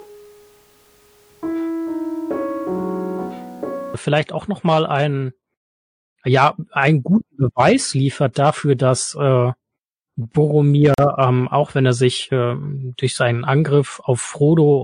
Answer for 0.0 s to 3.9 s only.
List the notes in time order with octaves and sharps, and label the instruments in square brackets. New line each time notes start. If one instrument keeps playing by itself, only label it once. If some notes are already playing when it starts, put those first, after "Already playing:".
Already playing: [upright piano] G#4
E4
D#4
C#4
F#3
G#3
B3
C#4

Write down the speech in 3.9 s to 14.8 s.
vielleicht auch noch mal ein ja einen guten Beweis liefert dafür, dass äh, Boromir, ähm, auch wenn er sich äh, durch seinen Angriff auf Frodo